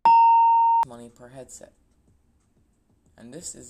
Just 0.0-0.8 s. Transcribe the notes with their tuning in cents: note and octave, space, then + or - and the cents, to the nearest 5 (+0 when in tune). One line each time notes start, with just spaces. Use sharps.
A#5 -20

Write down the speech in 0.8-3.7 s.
money per headset? And this is